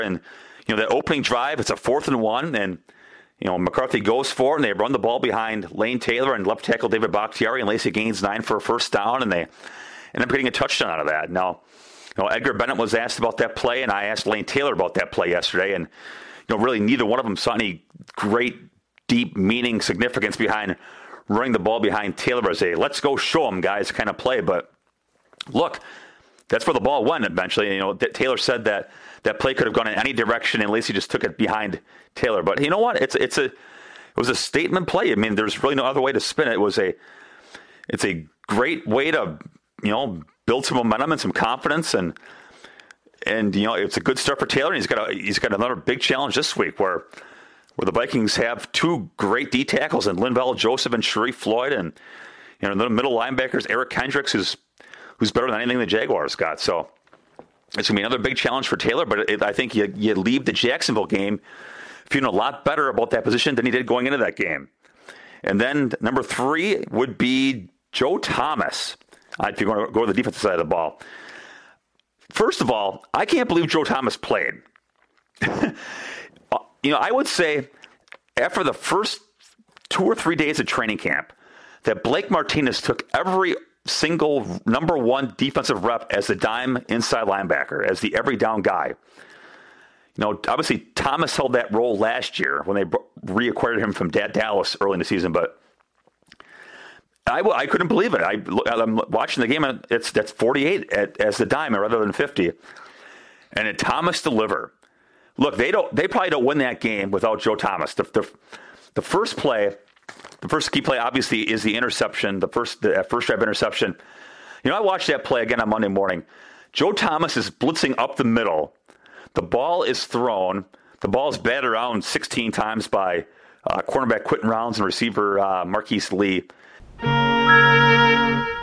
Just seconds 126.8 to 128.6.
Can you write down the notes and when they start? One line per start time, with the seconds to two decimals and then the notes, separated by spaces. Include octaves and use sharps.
127.02 C#3 A#3 A#4
127.47 E6 F6 G#6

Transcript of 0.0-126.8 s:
And you know, that opening drive, it's a fourth and one, and you know, McCarthy goes for it, and they run the ball behind Lane Taylor and left tackle David Bakhtiari, and Lacy gains nine for a first down, and they end up getting a touchdown out of that. Now, you know, Edgar Bennett was asked about that play, and I asked Lane Taylor about that play yesterday, and you know, really neither one of them saw any great, deep meaning, significance behind running the ball behind Taylor as a let's go show them guys kind of play. But look, that's where the ball went eventually. You know, Taylor said that that play could have gone in any direction, and Lacy just took it behind Taylor. But you know what? It's it's a it was a statement play. I mean, there's really no other way to spin it. It was a it's a great way to you know build some momentum and some confidence and and you know it's a good start for Taylor. And he's got a, he's got another big challenge this week where where the Vikings have two great D tackles and Linval Joseph and Sharrif Floyd and you know the middle linebackers Eric Kendricks who's who's better than anything the Jaguars got. So it's going to be another big challenge for Taylor, but it, I think you, you leave the Jacksonville game feeling a lot better about that position than he did going into that game. And then number three would be Joe Thomas, uh, if you're going to go to the defensive side of the ball. First of all, I can't believe Joe Thomas played. you know, I would say after the first two or three days of training camp, that Blake Martinez took every single number one defensive rep as the dime inside linebacker, as the every down guy. You know, obviously Thomas held that role last year when they reacquired him from Dallas early in the season, but I, I couldn't believe it. I, am watching the game, and it's that's 48 at, as the dime rather than 50, and it Thomas deliver. Look, they don't. They probably don't win that game without Joe Thomas. The, the, the first play the first key play, obviously, is the interception, the first the first drive interception. You know, I watched that play again on Monday morning. Joe Thomas is blitzing up the middle. The ball is thrown. The ball is batted around 16 times by uh, cornerback Quinten Rollins and receiver uh, Marquise Lee.